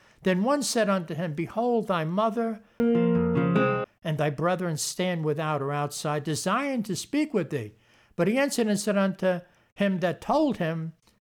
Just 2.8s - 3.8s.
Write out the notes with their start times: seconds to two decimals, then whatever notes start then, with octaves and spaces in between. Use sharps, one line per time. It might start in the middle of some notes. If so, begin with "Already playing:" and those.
Already playing: A#3
2.95 F3
3.15 F2
3.35 C#3 F3
3.55 C2 G#3 C4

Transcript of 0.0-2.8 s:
Then one said unto him, Behold, thy mother